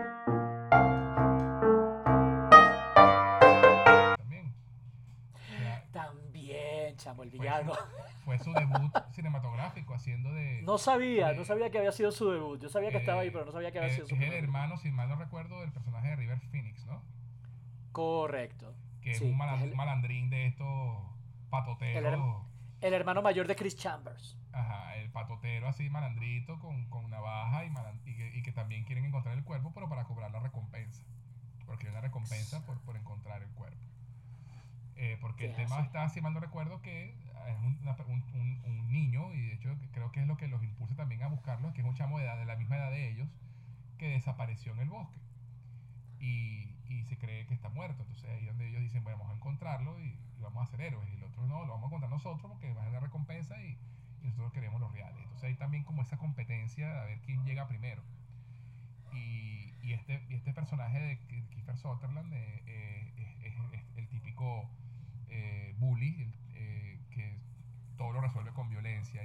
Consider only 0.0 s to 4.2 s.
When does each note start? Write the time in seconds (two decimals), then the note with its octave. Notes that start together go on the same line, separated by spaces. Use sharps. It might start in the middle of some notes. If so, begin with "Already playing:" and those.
Already playing: A#3
0.27 A#2
0.72 C2 F5
1.17 C2
1.62 A3
2.06 C2
2.51 A#3 D#5
2.96 G2 D5
3.41 G2 C5
3.63 C5
3.86 G2 A#4